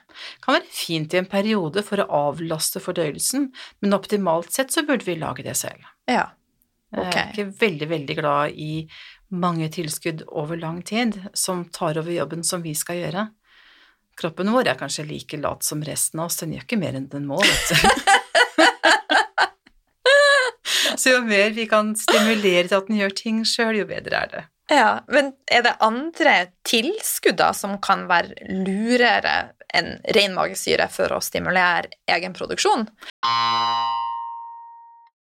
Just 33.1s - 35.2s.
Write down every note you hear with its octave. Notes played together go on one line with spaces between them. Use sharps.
A#5 C6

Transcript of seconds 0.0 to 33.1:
Det kan være fint i en periode for å avlaste fordøyelsen, men optimalt sett så burde vi lage det selv. Ja. Jeg er ikke veldig, veldig glad i mange tilskudd over lang tid som tar over jobben som vi skal gjøre. Kroppen vår er kanskje like lat som resten av oss, den gjør ikke mer enn den må, vet du. Så jo mer vi kan stimulere til at den gjør ting sjøl, jo bedre er det. Ja, men er det andre tilskudd da som kan være lurere enn ren magesyre for å stimulere egen produksjon?